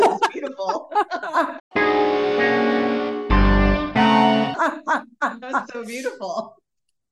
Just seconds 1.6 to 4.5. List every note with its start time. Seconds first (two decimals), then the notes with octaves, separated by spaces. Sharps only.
1.76 D4 D#4 F#4 G#4 C5
2.38 A#3 C#4
3.30 G1 F2 G3 D4 C5
3.96 C#3 A3 C4 F#5 A#5